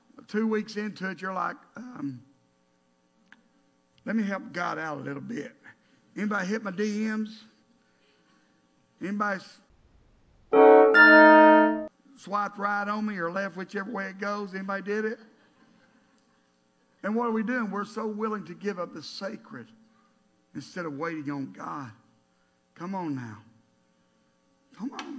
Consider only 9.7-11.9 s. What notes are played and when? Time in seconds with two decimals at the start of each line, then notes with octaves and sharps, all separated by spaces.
10.53 C#4 D#4 F#4 A4
10.94 A3 D#4 F6 A6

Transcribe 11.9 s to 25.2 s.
swiped right on me or left, whichever way it goes? Anybody did it? And what are we doing? We're so willing to give up the sacred instead of waiting on God. Come on now. Come on.